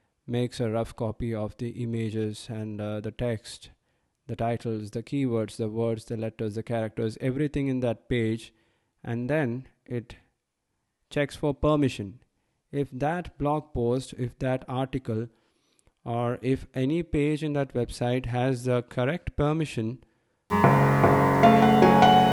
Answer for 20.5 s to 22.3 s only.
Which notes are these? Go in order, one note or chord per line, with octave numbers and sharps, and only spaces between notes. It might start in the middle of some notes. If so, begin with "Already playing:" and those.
Already playing: F#2 G#3
F#1
F#1
A3 F5
F#5
F#3 G#5
F#5